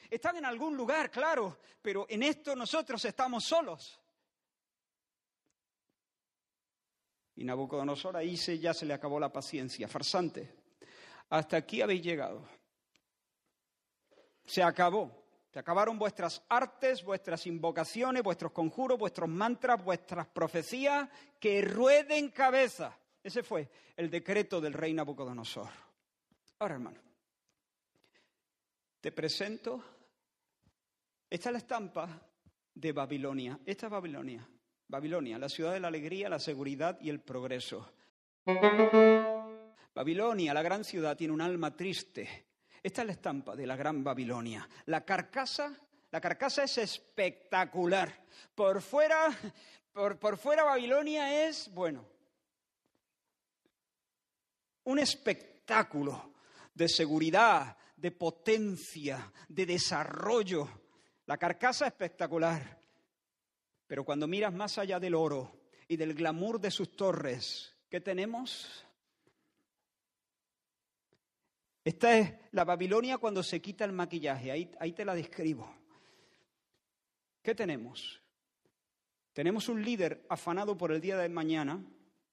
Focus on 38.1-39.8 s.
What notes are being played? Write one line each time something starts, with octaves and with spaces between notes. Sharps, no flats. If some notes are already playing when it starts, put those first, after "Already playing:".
F#3
G#3
A3
A3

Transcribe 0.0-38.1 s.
Están en algún lugar, claro, pero en esto nosotros estamos solos. Y Nabucodonosor ahí se, ya se le acabó la paciencia. Farsante, hasta aquí habéis llegado. Se acabó. Se acabaron vuestras artes, vuestras invocaciones, vuestros conjuros, vuestros mantras, vuestras profecías, que rueden cabeza. Ese fue el decreto del rey Nabucodonosor. Ahora, hermano, te presento, esta es la estampa de Babilonia. Esta es Babilonia. Babilonia, la ciudad de la alegría, la seguridad y el progreso.